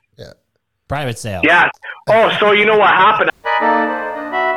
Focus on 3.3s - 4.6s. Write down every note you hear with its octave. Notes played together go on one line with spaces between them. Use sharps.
A#4 D5 D#5 G#5 B5 F#6
A#3 D#4 A4 D5
C5
D4 D#5
F#4 E5 B5